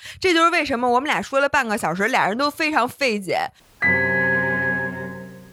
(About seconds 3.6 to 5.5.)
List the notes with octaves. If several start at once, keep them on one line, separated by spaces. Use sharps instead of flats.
F#2 C3 G#5 B6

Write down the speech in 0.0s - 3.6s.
这就是为什么我们俩说了半个小时，俩人都非常费解。